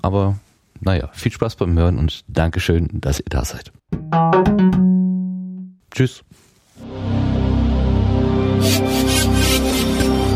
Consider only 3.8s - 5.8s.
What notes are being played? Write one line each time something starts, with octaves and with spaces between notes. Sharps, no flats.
D#3
E3
F#3
G#3
F#3
F#3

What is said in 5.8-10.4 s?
Tschüss.